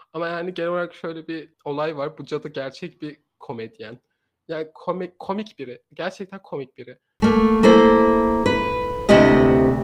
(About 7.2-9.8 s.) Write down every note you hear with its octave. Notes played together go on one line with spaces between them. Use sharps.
A3 A#3
A#3 E4 A4 C5
B4
D2 C3 B3 E4 G4 D#5